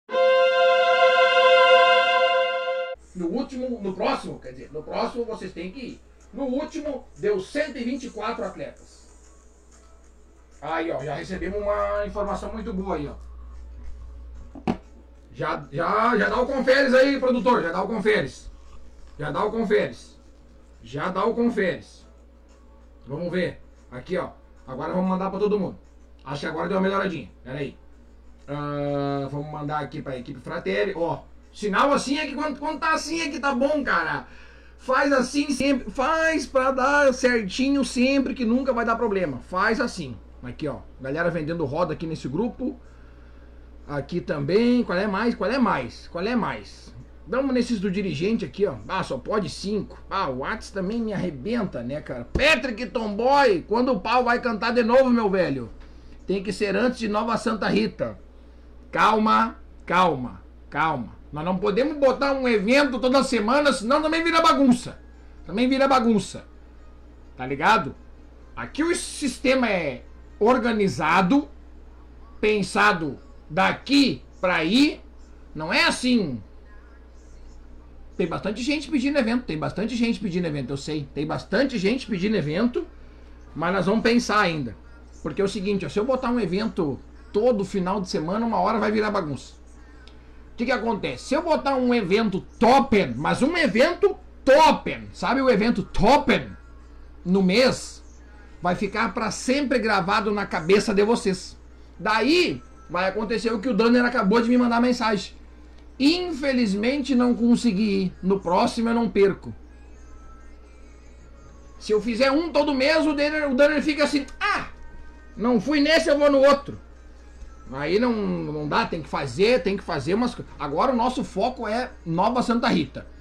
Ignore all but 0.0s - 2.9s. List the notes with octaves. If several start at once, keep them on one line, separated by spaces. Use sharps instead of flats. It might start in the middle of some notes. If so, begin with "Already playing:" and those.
C5 F5